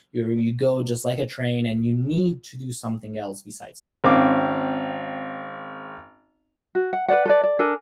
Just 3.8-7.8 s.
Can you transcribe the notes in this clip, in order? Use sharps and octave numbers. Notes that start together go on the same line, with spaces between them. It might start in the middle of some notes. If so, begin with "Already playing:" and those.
G#1 C4 C#4 F5 D6
F#4
F#5
B4 C5 D5 F#5
A4 B4 D5
D5
D4 A4 A#4 G#5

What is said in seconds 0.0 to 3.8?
you you go just like a train and you need to do something else besides